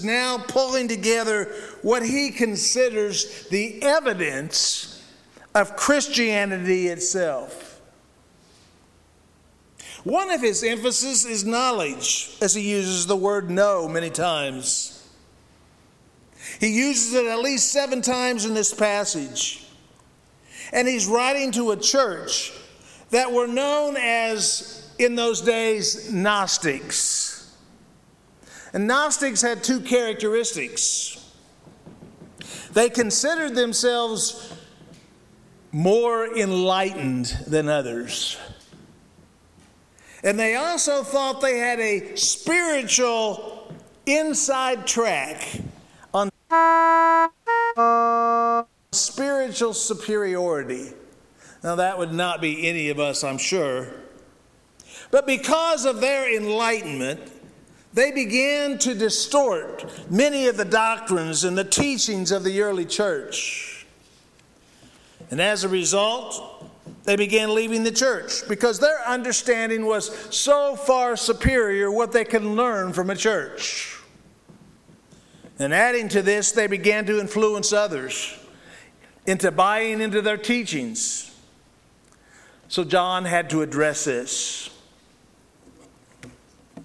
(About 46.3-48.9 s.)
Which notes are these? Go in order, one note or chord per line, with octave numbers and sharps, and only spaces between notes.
E4
A#4
A#3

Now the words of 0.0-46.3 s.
now pulling together what he considers the evidence of Christianity itself. One of his emphases is knowledge, as he uses the word know many times. He uses it at least seven times in this passage. And he's writing to a church that were known as, in those days, Gnostics. And Gnostics had two characteristics they considered themselves more enlightened than others. And they also thought they had a spiritual inside track on